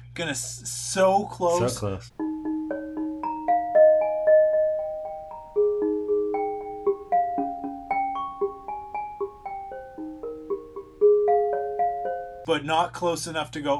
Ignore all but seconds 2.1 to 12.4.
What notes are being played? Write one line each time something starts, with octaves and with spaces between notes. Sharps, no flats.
D#4
D#4
C#5
D#4
A#5
F5
D#5
G#5
D#5
D#5
G5
G5
A#5
G#4
D#4
G#4
G5
G5
G4
F5
C#4
C#4
G5
C#6
G4
G#5
G#5
G4
G5
C5
D#4
A#4
G4
G4
G#4
F5
C#5
F5
C5